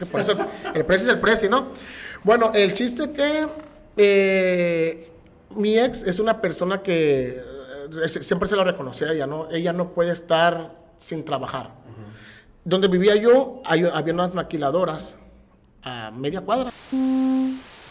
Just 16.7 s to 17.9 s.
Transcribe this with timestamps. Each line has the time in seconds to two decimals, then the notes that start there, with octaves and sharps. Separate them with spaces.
16.93 C4